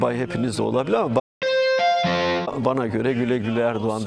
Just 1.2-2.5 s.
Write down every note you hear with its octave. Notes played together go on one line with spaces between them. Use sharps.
C5
F5
F3 C4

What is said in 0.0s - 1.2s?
bay hepiniz de olabilir ama